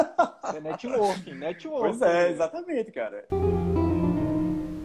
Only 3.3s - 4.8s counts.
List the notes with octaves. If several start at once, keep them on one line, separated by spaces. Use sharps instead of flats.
F2 G4
F3 G#4
G4
F2
F3 E4
F3 D#4
A2 D4
D3 D#4
F3